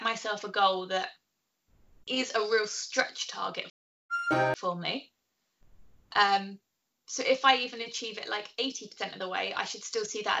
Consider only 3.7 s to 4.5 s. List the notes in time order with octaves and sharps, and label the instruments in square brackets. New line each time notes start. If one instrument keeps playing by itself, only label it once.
[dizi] F6
[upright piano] C3 D#4 [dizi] G5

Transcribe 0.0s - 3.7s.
myself a goal that is a real stretch target